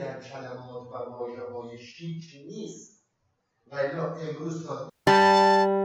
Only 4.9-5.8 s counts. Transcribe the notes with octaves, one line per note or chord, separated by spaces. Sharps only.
G3 A5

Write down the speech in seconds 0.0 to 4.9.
در کلمات و واژه های شیک نیست. و امروز تا